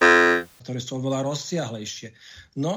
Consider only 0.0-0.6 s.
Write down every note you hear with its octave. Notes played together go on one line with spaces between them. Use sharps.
F2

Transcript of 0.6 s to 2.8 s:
ktoré sú oveľa rozsiahlejšie. No